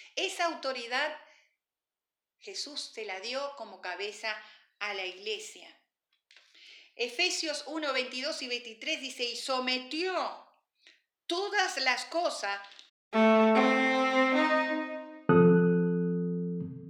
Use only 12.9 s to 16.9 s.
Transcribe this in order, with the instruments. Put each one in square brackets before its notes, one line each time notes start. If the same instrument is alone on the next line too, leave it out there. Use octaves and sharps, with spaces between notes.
[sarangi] A3
C4
D#4
[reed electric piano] F3 C4 A4 D#6 F#6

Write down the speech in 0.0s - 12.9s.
esa autoridad Jesús se la dio como cabeza a la iglesia. Efesios 1, 22 y 23 dice, y sometió todas las cosas